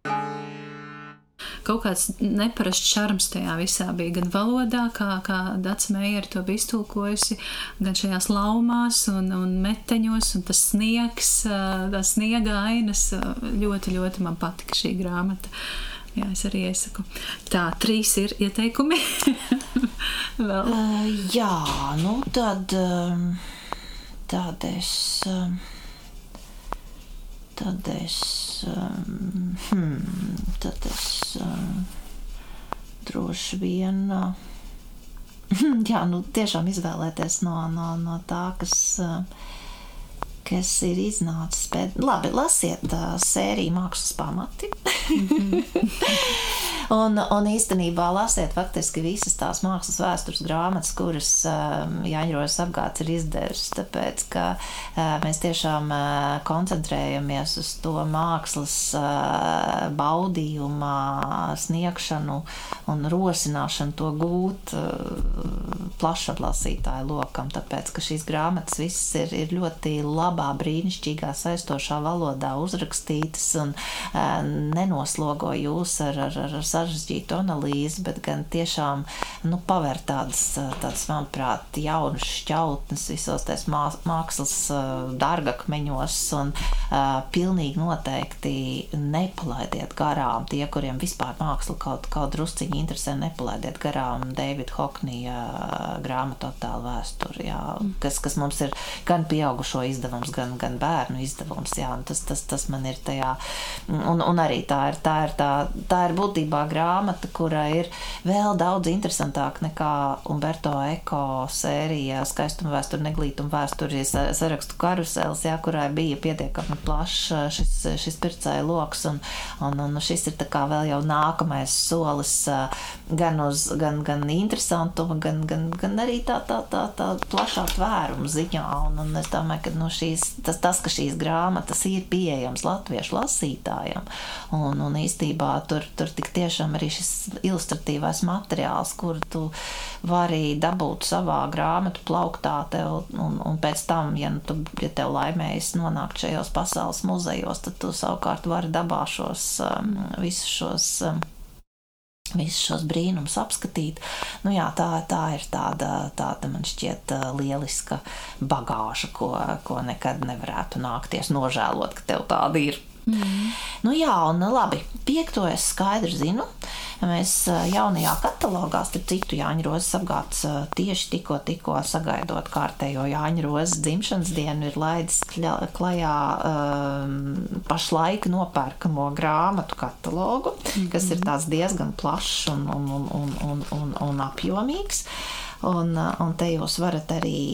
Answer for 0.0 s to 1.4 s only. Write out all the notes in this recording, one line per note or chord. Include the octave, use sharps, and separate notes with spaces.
D3 G#3 C#4 A4 G#5